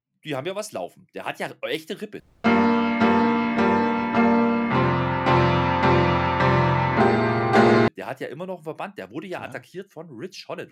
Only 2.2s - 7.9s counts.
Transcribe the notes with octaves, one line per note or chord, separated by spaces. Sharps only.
G2 G3 A#3
G2 G3 A#3
G2 G3 A#3
G2 G3 A#3
F2 C3 G3 C4
F2 C3 G3 C4
F2 C3 G3 C4
F2 C3 G3 C4
A#2 G#3 E4 G4
A#2 G#3 E4 G4